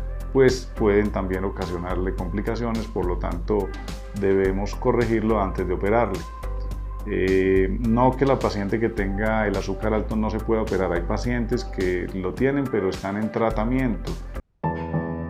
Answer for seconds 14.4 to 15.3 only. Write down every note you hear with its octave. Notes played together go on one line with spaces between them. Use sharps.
E2 A5
E2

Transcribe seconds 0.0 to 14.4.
pues pueden también ocasionarle complicaciones, por lo tanto debemos corregirlo antes de operarle. Eh, no que la paciente que tenga el azúcar alto no se pueda operar, hay pacientes que lo tienen pero están en tratamiento,